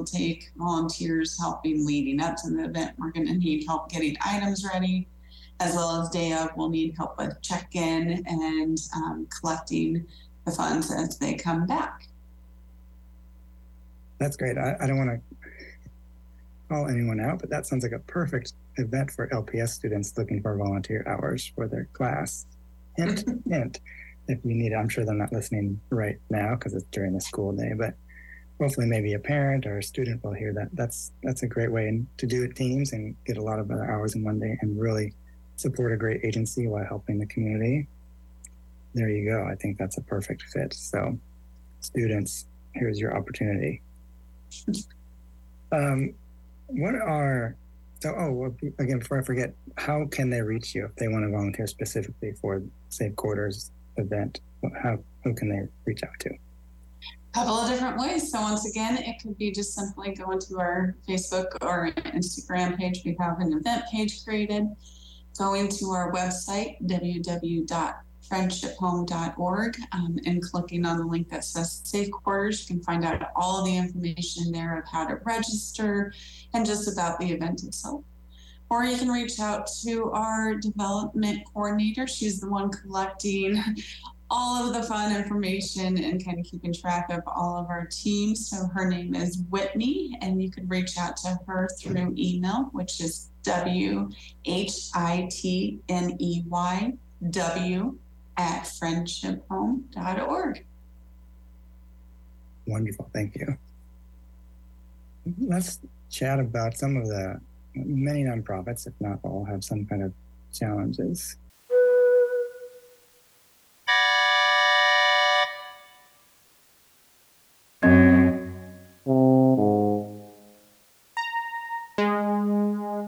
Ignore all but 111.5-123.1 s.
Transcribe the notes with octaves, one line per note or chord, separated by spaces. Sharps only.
B4
D5 F#5 B5 D6 G#6 A#6
F#2 C4 D#5 G#6
C3
G#2
A#5
G#3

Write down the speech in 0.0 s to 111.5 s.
take volunteers helping leading up to the event. We're going to need help getting items ready, as well as day of, we'll need help with check in and um, collecting the funds as they come back. That's great. I, I don't want to call anyone out, but that sounds like a perfect event for LPS students looking for volunteer hours for their class. Hint, hint. If you need it, I'm sure they're not listening right now because it's during the school day, but hopefully maybe a parent or a student will hear that. That's that's a great way to do it teams and get a lot of hours in one day and really support a great agency while helping the community. There you go. I think that's a perfect fit. So, students, here's your opportunity. Um, what are so? Oh, again, before I forget, how can they reach you if they want to volunteer specifically for Safe Quarters event? How who can they reach out to? A couple of different ways. So once again, it could be just simply going to our Facebook or Instagram page. We have an event page created. Going to our website, www.friendshiphome.org, um, and clicking on the link that says Safe Quarters. You can find out all the information there of how to register and just about the event itself. Or you can reach out to our development coordinator. She's the one collecting all of the fun information and kind of keeping track of all of our teams. So her name is Whitney, and you can reach out to her through email, which is W H I T N E Y W at friendshiphome.org. Wonderful. Thank you. Let's chat about some of the many nonprofits, if not all, have some kind of challenges.